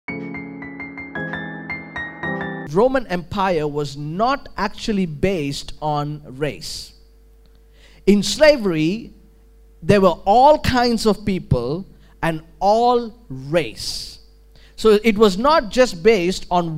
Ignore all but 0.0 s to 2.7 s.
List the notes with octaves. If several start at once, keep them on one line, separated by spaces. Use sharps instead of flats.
C#3 F3 A3 C#7
C7
B6
C7
C7
E3 G#3 C4 G#6
A6
C7
A#6
E3 G3 C4 A#6
A6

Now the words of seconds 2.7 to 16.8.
Roman Empire was not actually based on race. In slavery, there were all kinds of people and all race. So it was not just based on